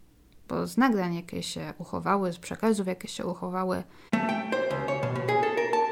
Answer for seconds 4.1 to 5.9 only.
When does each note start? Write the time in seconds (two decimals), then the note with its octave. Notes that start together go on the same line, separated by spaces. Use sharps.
4.13 A3
4.29 G5
4.52 C5
4.70 C#2
4.88 C#5
5.03 B2
5.16 B2
5.29 G#4
5.43 A4
5.57 A#4
5.73 A5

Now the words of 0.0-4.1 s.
Bo z nagrań, jakie się uchowały, z przekazów, jakie się uchowały,